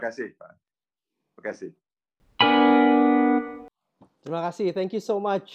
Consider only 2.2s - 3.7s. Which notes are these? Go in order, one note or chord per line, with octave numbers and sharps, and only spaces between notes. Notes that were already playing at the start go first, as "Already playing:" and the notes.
B3 D4 A#4 G#5 B5